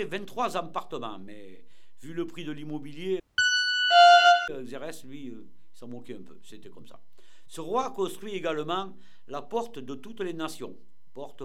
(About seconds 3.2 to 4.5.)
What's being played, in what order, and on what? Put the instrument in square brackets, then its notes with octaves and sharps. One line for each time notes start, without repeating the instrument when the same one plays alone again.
[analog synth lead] F#6
[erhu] F5